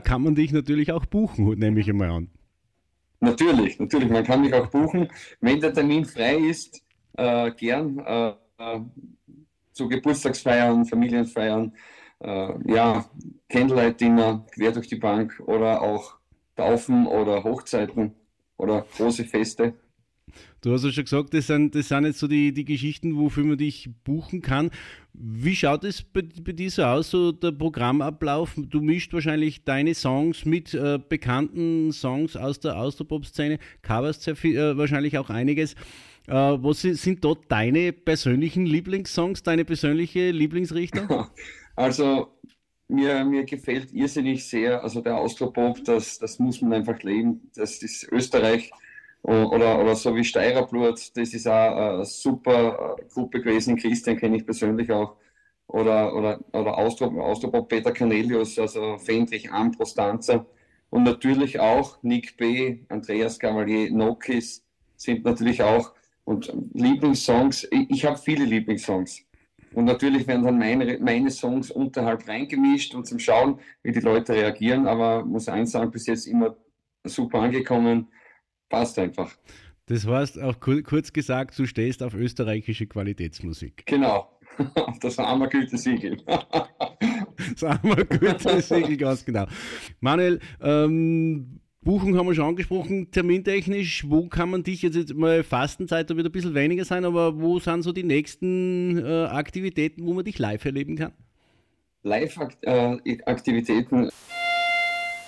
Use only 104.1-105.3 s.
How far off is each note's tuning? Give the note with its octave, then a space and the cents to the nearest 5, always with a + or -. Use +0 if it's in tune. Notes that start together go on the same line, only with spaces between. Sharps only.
F5 -10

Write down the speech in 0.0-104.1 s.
kann man dich natürlich auch buchen, nehme ich einmal an. Natürlich, natürlich, man kann mich auch buchen. Wenn der Termin frei ist, äh, gern äh, äh zu Geburtstagsfeiern, Familienfeiern, äh, ja, Candlelight-Dinner quer durch die Bank oder auch Taufen oder Hochzeiten oder große Feste. Du hast ja schon gesagt, das sind, das sind jetzt so die, die Geschichten, wofür man dich buchen kann. Wie schaut es bei, bei dir so aus, so der Programmablauf? Du mischt wahrscheinlich deine Songs mit äh, bekannten Songs aus der Austropop-Szene, coverst sehr viel, äh, wahrscheinlich auch einiges. Äh, was sind, sind dort deine persönlichen Lieblingssongs, deine persönliche Lieblingsrichtung? Also mir, mir gefällt irrsinnig sehr, also der Austropop, das, das muss man einfach leben. Das ist Österreich oder, oder so wie Steirerblut, das ist auch eine super Gruppe gewesen. Christian kenne ich persönlich auch. Oder, oder, oder Austrop, Austropop Peter Cornelius, also Fendrich, Ambros, Danzer. Und natürlich auch Nick B., Andreas Cavalier, Nokis sind natürlich auch und Lieblingssongs. Ich, ich habe viele Lieblingssongs. Und natürlich werden dann meine, meine Songs unterhalb reingemischt und zum Schauen, wie die Leute reagieren. Aber muss eins sagen, bis jetzt immer super angekommen. Passt einfach. Das heißt, auch kurz gesagt, du stehst auf österreichische Qualitätsmusik. Genau. Das arme Gütesiegel. Das arme Gütesiegel, ganz genau. Manuel, ähm, Buchung haben wir schon angesprochen, termintechnisch, wo kann man dich jetzt, jetzt mal Fastenzeit, da wird ein bisschen weniger sein, aber wo sind so die nächsten äh, Aktivitäten, wo man dich live erleben kann? Live-Aktivitäten,